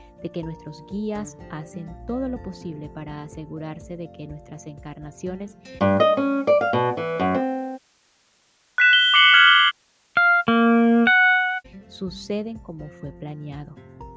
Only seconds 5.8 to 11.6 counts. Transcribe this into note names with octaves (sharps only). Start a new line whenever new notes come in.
G2
D#5
C#4
D5
F5
B2
E3
F#2
C4
F#6 B6 E7
G7
D6 C7 C#7 F#7 G7
F6 G#6 F#7
G7
F5
A#3
F#5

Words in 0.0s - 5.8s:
de que nuestros guías hacen todo lo posible para asegurarse de que nuestras encarnaciones